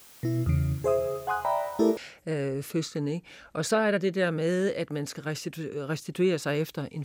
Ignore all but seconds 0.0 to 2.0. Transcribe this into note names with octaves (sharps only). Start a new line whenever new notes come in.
B2 E4
E2 C#3
G#4 C5 E5 D#6
F#5 G#5 C6 D#6 F#6
D5 E5 G5 A#5 B5
A3 E4 G4 A4 A#4 D5